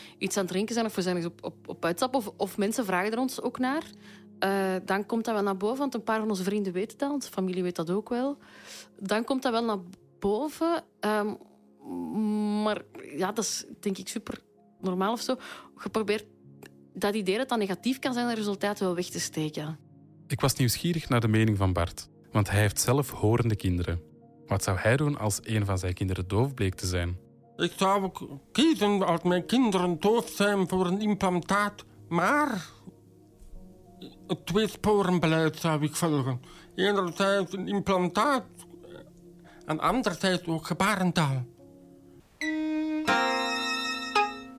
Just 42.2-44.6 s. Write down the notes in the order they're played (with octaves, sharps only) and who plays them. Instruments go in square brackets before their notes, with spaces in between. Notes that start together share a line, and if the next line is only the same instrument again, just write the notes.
[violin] D#4 [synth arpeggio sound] B6
[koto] A#3 C4 F4 [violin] E6 A#6
[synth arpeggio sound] G#4 D#6 E7